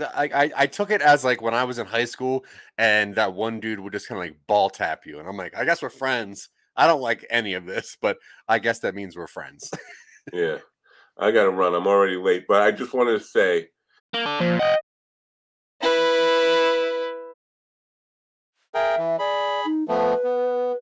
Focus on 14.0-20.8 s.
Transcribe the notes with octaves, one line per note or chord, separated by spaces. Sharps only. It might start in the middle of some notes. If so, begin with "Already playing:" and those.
A#3
A4 D5
A#2 F3
D#5 F#5 G5
E4 B4
G#4 A#4 E5 G5
E3
G#4 D5 B5
D#4
F3 A3 B3 B4
B3